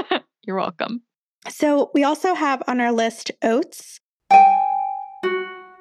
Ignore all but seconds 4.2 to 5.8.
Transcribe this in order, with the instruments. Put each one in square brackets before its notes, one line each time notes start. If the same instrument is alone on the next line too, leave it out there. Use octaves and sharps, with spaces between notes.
[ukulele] G5 G#5
F#4